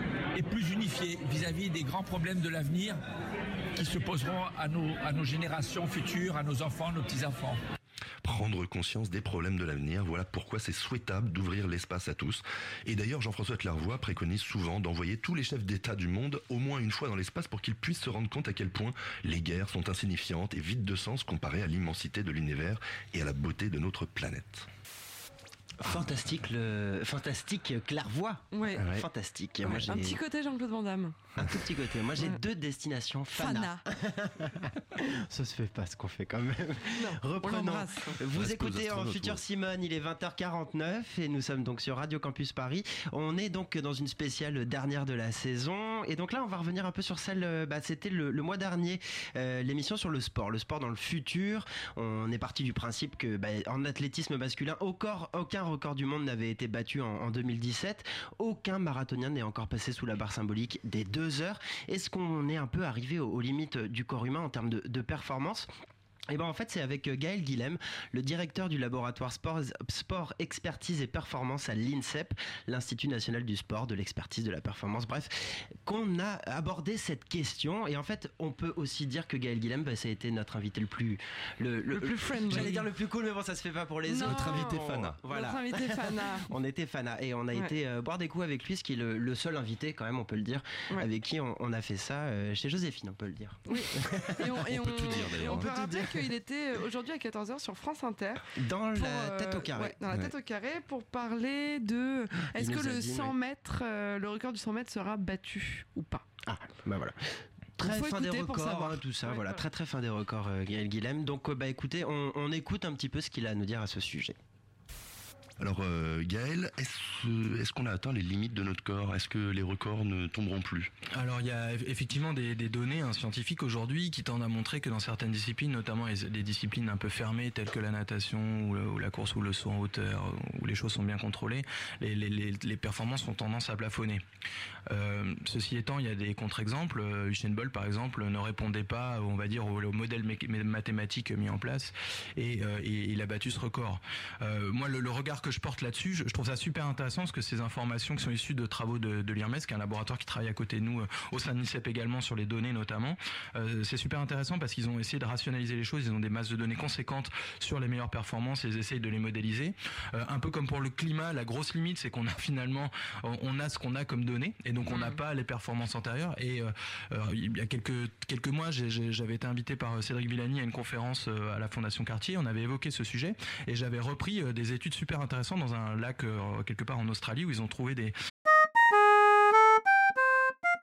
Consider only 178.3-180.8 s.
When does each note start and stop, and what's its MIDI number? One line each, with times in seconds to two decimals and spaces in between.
178.46 178.64 75
178.76 178.90 82
178.92 179.51 68
179.52 179.77 69
179.86 180.09 79
180.17 180.49 72
180.64 180.74 77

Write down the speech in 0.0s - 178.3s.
et plus unifiée vis-à-vis des grands problèmes de l'avenir qui se poseront à nos, à nos générations futures, à nos enfants, nos petits-enfants. Prendre conscience des problèmes de l'avenir, voilà pourquoi c'est souhaitable d'ouvrir l'espace à tous. Et d'ailleurs, Jean-François Clairvoy préconise souvent d'envoyer tous les chefs d'État du monde au moins une fois dans l'espace pour qu'ils puissent se rendre compte à quel point les guerres sont insignifiantes et vides de sens comparées à l'immensité de l'univers et à la beauté de notre planète. Fantastique, le... fantastique Clairvoy. Ouais. Fantastique. Ouais, Moi, un petit côté Jean-Claude Van Damme. Un tout petit côté. Moi, j'ai Ouais. deux destinations Fana. Fana. Ça se fait pas ce qu'on fait quand même. on Reprenons. Vous Reste écoutez en Futur ouais. Simone, il est 20h49 et nous sommes donc sur Radio Campus Paris. On est donc dans une spéciale dernière de la saison et donc là on va revenir un peu sur celle, euh, bah, c'était le, le mois dernier, euh, l'émission sur le sport, le sport dans le futur. On est parti du principe que bah, en athlétisme masculin, aucun, aucun record du monde n'avait été battu en, en 2017. Aucun marathonien n'est encore passé sous la barre symbolique des deux heures. Est-ce qu'on est un peu arrivé aux, limites du corps humain en termes de performance? Et ben en fait c'est avec euh, Gaël Guilhem, le directeur du laboratoire sport, sport expertise et performance à l'INSEP, l'Institut national du sport, de l'expertise de la performance, bref, qu'on a abordé cette question. Et en fait on peut aussi dire que Gaël Guilhem, bah, ça a été notre invité le plus le, Le plus friendly. J'allais dire le plus cool, mais bon ça se fait pas pour les Non. autres. Notre invité Fana. Voilà. Notre invité Fana. on était Fana et on a Ouais. été euh, boire des coups avec lui, ce qui est le, le seul invité quand même, on peut le dire, Ouais. avec qui on, on a fait ça euh, chez Joséphine, on peut le dire. Et on, et On peut tout dire, d'ailleurs. On peut tout dire. Qu'il était euh, aujourd'hui à 14h sur France Inter. Dans pour, la euh, tête au carré. ouais, dans la Ouais. tête au carré pour parler de. Est-ce que le dit, 100 ouais. mètres, euh, le record du 100 mètres sera battu ou pas? Ah, bah voilà. Très fin des records, hein, tout ça, Ouais, voilà, très très fin des records, euh, Gaël Guilhem. Donc, euh, bah écoutez, on, on écoute un petit peu ce qu'il a à nous dire à ce sujet. Alors euh, Gaël, est-ce est-ce qu'on a atteint les limites de notre corps? Est-ce que les records ne tomberont plus? Alors il y a eff- effectivement des, données hein, scientifiques aujourd'hui qui tendent à montrer que dans certaines disciplines, notamment les, disciplines un peu fermées telles que la natation ou, la course ou le saut en hauteur, où les choses sont bien contrôlées, les, performances ont tendance à plafonner. Euh, ceci étant, il y a des contre-exemples. Euh, Usain Bolt par exemple ne répondait pas, on va dire, au, modèle mathématique mis en place et, euh, il a battu ce record. Euh, moi, le regard que je porte là-dessus, je, je trouve ça super intéressant parce que ces informations qui sont issues de travaux de, de l'IRMES, qui est un laboratoire qui travaille à côté de nous, euh, au sein de l'INSEP également, sur les données notamment, euh, c'est super intéressant parce qu'ils ont essayé de rationaliser les choses, ils ont des masses de données conséquentes sur les meilleures performances. Et ils essayent de les modéliser. Euh, un peu comme pour le climat, la grosse limite, c'est qu'on a finalement, on a ce qu'on a comme données et donc on n'a pas les performances antérieures. Et euh, il y a quelques, quelques mois, j'avais été invité par Cédric Villani à une conférence à la Fondation Cartier, on avait évoqué ce sujet et j'avais repris des études super intéressantes dans un lac euh, quelque part en Australie où ils ont trouvé des,